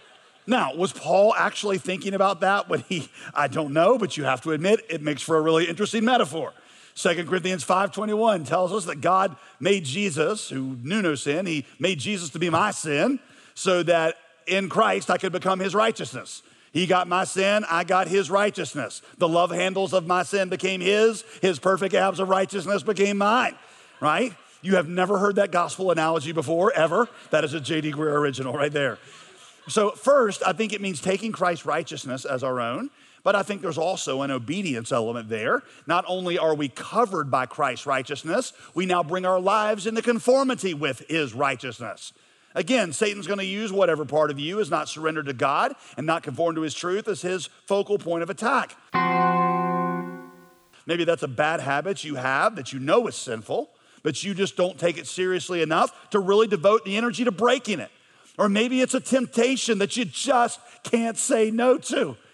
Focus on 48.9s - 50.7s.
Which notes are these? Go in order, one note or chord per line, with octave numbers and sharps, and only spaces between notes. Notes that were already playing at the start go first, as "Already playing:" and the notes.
F3 C4 F#4 C5